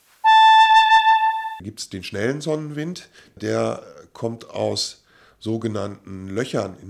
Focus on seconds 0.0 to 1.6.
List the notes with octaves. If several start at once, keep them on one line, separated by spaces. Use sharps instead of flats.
A5